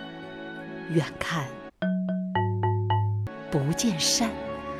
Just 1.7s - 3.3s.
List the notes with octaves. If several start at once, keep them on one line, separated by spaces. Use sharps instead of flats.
F#3
F#3
G#2
G#2
G#2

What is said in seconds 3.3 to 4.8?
不见山，